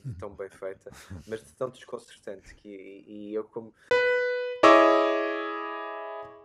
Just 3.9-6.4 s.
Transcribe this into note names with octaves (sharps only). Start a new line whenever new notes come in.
B4
E4 G#4 C#5 D#5 D6 E6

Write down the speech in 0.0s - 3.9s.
de tão bem feita, mas de tão desconcertante. Que, e, e eu, como,